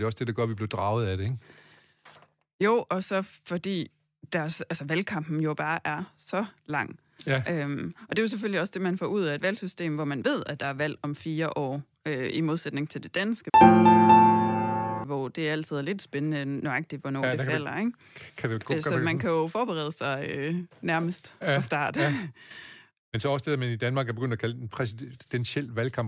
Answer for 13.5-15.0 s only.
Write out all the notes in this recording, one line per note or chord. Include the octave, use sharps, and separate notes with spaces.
A5
A2 F3 G5
A5
A5